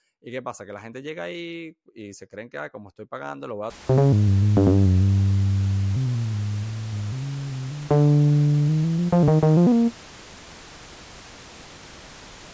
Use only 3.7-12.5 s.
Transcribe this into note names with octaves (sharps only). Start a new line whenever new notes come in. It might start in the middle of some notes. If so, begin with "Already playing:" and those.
C3
C#3
G#2
G2
G#2
G2
F#2
G2
F#2
G2
C3
B2
A#2
A2
G#2
A2
G#2
C3
C#3
C3
D3
D3
D#3
E3
F3
F3
D3
D#3
D#3
F3
B3
A#3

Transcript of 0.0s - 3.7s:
¿Y qué pasa? Que la gente llega ahí y se creen que, como estoy pagando, lo voy a